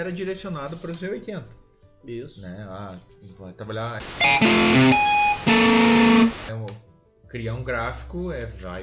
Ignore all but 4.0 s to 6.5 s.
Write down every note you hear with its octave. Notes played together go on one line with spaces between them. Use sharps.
F5 G#5
A3 F4
C3
G#5
A#3 A4